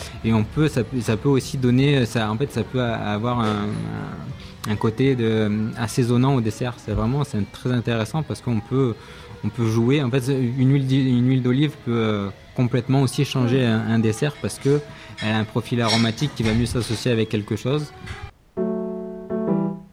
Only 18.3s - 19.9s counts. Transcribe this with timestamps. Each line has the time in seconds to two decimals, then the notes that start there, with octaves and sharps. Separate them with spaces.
18.57 F#3 A3
19.30 F#3 A3
19.47 E3 G3